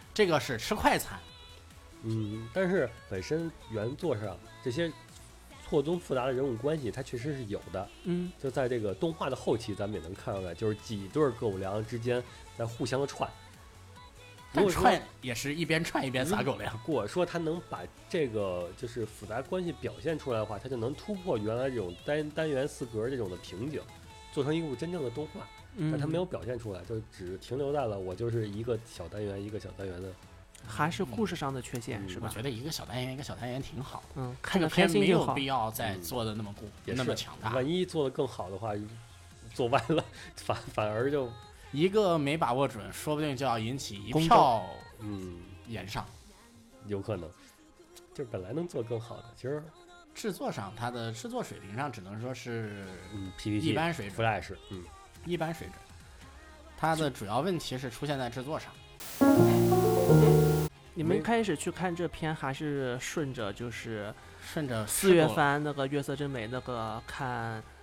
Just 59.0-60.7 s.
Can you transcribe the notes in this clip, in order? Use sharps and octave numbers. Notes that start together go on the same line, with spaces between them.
C#4
D#4
A#1 A#2 F4
F#4
A4
C5
D#2 D#3 A#4
A4
F#4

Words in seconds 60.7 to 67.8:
你们开始去看这篇，还是顺着就是顺着四月番那个月色真美那个看